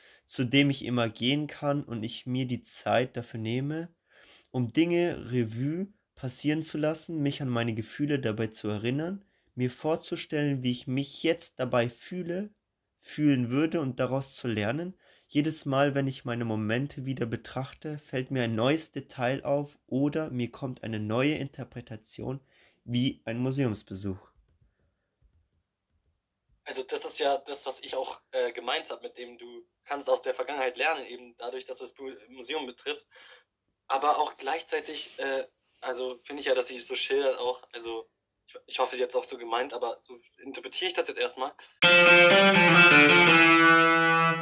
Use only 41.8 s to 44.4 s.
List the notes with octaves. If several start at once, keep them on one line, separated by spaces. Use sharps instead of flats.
F3
F3
G3
F3
E3
F3
D3
F3
E3